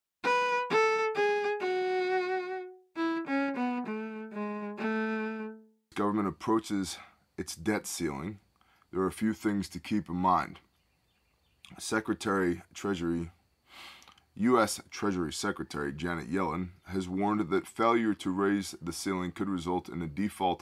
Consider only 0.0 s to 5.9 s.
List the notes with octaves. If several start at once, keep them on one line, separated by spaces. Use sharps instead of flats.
B4
A4
G#4
F#4
E4
C#4
B3
A3
G#3
A3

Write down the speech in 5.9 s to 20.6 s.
government approaches its debt ceiling, there are a few things to keep in mind. Secretary Treasury U.S. Treasury Secretary Janet Yellen has warned that failure to raise the ceiling could result in a default